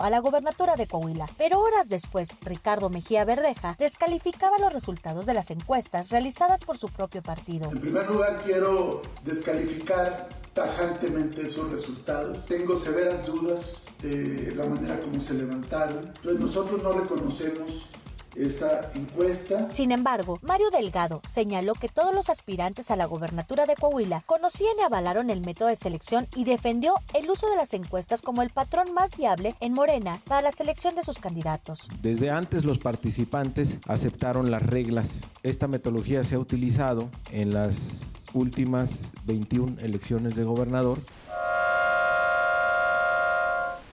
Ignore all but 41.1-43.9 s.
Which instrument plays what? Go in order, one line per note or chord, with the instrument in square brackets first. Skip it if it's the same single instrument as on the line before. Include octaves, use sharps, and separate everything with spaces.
[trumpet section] C5 C#5 D#5 F5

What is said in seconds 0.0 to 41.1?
a la gobernatura de Coahuila. Pero horas después, Ricardo Mejía Verdeja descalificaba los resultados de las encuestas realizadas por su propio partido. En primer lugar, quiero descalificar tajantemente esos resultados. Tengo severas dudas de la manera como se levantaron. Entonces nosotros no reconocemos esa encuesta. Sin embargo, Mario Delgado señaló que todos los aspirantes a la gobernatura de Coahuila conocían y avalaron el método de selección y defendió el uso de las encuestas como el patrón más viable en Morena para la selección de sus candidatos. Desde antes los participantes aceptaron las reglas. Esta metodología se ha utilizado en las últimas 21 elecciones de gobernador.